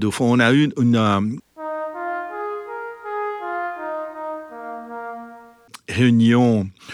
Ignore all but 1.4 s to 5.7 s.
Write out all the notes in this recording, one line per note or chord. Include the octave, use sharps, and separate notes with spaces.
D#4
F4
G#4
A#4
G#4
F4
D#4
D#4
A#3
A#3